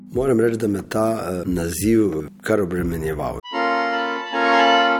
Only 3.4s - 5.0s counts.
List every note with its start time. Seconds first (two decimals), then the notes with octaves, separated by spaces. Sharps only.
3.44 B5
3.53 A#3 C#4 F4 A4 A#5 C6
3.92 A5 B5
4.25 B5
4.32 A#3 C#4 F4 A4 G#5 A#5
4.44 C#6
4.52 C6
4.58 A5 B5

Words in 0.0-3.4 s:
Moram reči, da me ta uh, naziv kar obremenjeval.